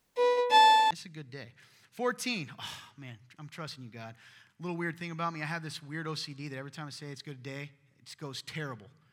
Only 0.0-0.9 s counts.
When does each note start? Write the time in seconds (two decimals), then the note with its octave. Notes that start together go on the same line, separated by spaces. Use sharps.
0.17 B4
0.51 A5